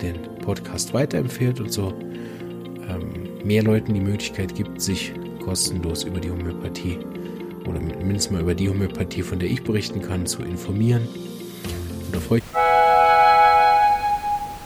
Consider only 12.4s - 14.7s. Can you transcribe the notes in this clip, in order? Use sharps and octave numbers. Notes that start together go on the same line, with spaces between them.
B4 E5 F#5 G#5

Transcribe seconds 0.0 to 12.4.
den Podcast weiterempfehlt und so ähm, mehr Leuten die Möglichkeit gibt, sich kostenlos über die Homöopathie oder mindestens mal über die Homöopathie, von der ich berichten kann, zu informieren. Da freue